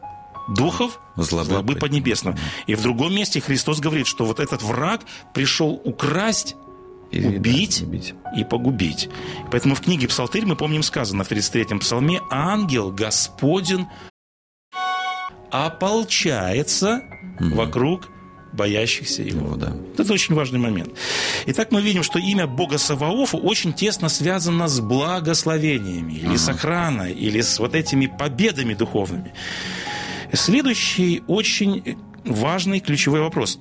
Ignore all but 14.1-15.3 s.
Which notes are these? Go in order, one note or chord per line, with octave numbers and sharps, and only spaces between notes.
F#5 C#6